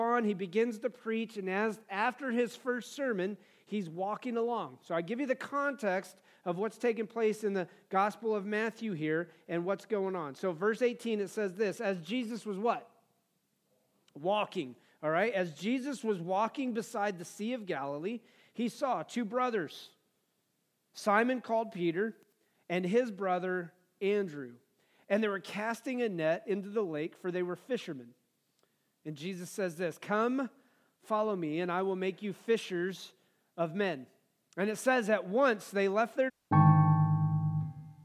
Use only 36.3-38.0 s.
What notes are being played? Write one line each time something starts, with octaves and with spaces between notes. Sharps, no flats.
G#2 D3 D#3 G5 A5 C#6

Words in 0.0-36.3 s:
on, he begins to preach, and as after his first sermon, he's walking along. So I give you the context of what's taking place in the Gospel of Matthew here and what's going on. So verse 18 it says this, as Jesus was what? Walking, all right? As Jesus was walking beside the Sea of Galilee, he saw two brothers. Simon called Peter and his brother Andrew. And they were casting a net into the lake, for they were fishermen. And Jesus says this Come, follow me, and I will make you fishers of men. And it says, At once they left their